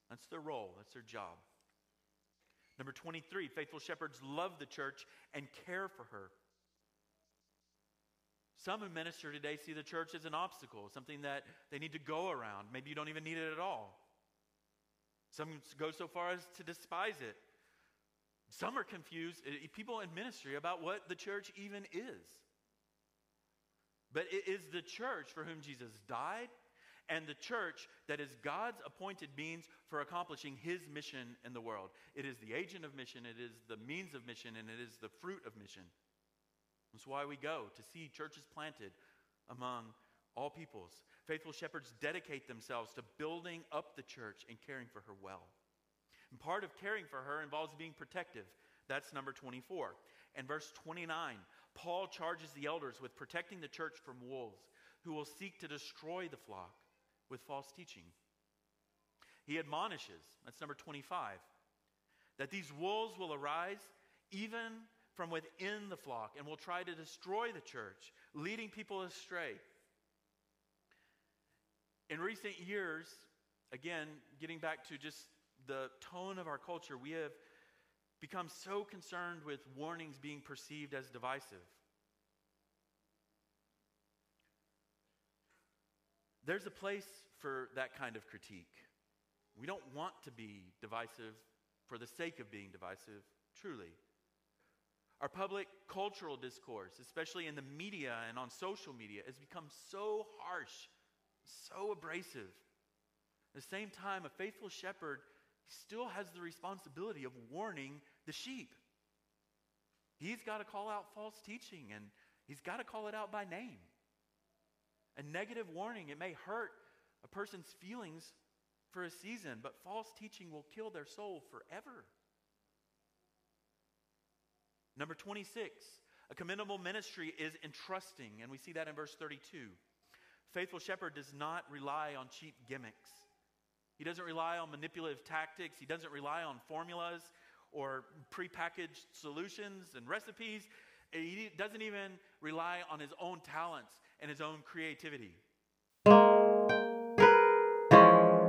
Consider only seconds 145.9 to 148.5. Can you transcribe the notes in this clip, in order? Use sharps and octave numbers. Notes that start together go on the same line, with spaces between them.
G#3 A#3
G5
G#4 A#4 B4
E3 F3 G#3 C#4